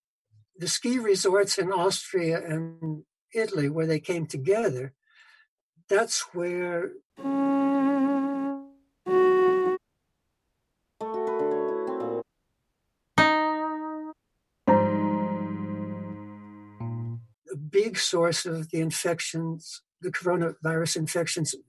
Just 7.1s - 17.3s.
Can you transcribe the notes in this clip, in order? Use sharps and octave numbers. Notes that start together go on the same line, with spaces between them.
C#4
F#4
A3
F#4
B4
D3
C#5
E4
C4
A#2
D#4
G#2 F3 G3 D#4 C5 A#5
A#2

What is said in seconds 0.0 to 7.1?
the ski resorts in Austria and Italy, where they came together, that's where